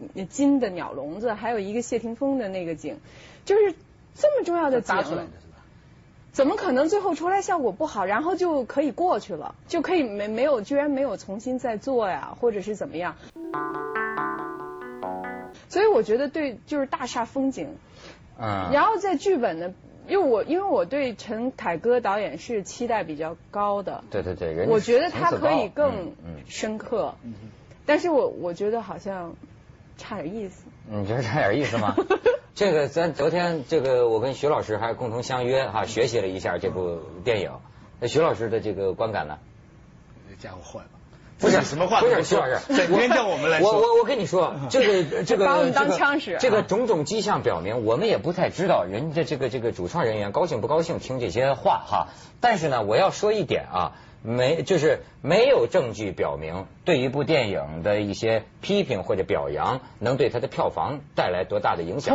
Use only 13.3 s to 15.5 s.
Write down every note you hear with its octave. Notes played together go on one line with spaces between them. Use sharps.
E4
F#4
D3 G4
G4
D3 A4
A3 G4
D3 E4
D3 F#4
D3 F#4
B3
F#2
B3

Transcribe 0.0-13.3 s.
金的鸟笼子，还有一个谢霆锋的那个景，就是这么重要的景，怎么可能最后出来效果不好，然后就可以过去了，就可以没没有居然没有重新再做呀，或者是怎么样？